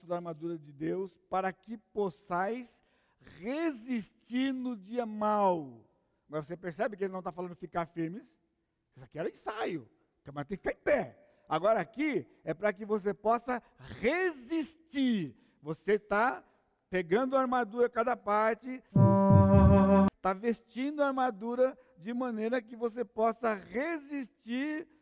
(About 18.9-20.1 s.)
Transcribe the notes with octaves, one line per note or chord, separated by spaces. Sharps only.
A2 G3
G2
E2
F2